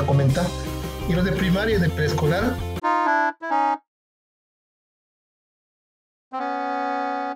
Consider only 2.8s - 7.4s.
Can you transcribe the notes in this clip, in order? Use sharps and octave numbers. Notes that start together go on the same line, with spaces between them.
D#4 F4
D4 E4
E4
C#4 D#4
C4
B3 C#4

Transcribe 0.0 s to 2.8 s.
comentar. Y los de primaria y de preescolar,